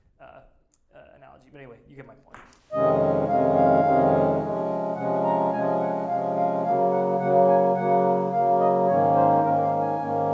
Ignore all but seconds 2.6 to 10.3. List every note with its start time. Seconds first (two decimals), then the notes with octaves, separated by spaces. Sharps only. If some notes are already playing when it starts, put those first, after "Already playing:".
2.72 F2 C3 D#3 G#3 C#4 D#5
3.28 F2 C3 D#3 G#3 C#4 F5
3.56 F5
3.84 F2 C3 D#3 G#3 C#4
4.40 C3 F3 G#3 C#4
4.95 C3 F3 G#3 C#4 F#5
5.23 A#5
5.52 C3 F3 G#3 C#4 G#5
5.80 F#5
6.07 C3 F3 G#3 C#4 F5
6.36 F5
6.63 C#3 F#3 A#3 F5
6.92 F#5
7.20 C#3 F#3 A#3 F#5
7.48 G#5
7.75 C#3 F#3 A#3 F#5
8.32 C#3 F#3 A#3 F5
8.59 D#5
8.88 G#2 D#3 A#3 C#4 C#5
9.16 C5
9.43 G#2 D#3 A#3 C#4 A#4
9.62 F5
9.81 G#5
10.00 G#2 D#3 A#3 C#4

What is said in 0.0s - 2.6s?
uh, uh, analogy, but anyway, you get my point.